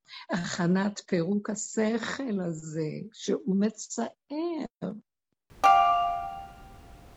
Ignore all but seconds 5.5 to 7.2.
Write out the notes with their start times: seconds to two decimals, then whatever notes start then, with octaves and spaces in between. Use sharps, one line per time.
5.64 G4 F5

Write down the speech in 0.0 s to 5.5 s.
הכנת פירוק השכל הזה, שהוא מצער.